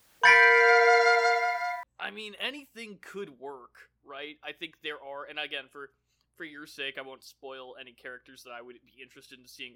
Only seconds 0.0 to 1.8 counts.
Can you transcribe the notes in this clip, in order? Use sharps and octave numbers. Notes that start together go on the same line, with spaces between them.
A#4 F5 B5 G6 A6 B6 C#7 D7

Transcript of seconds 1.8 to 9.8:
I mean, anything could work, right? I think there are, and again, for for your sake, I won't spoil any characters that I would be interested in seeing